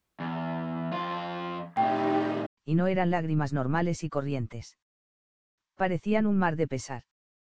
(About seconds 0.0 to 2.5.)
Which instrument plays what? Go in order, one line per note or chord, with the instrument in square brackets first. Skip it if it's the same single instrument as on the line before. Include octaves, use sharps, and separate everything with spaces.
[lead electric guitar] E2
F2 F4
[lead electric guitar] A2 C3 [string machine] D#4 G4 [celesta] G5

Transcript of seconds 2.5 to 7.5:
y no eran lágrimas normales y corrientes. Parecían un mar de pesar.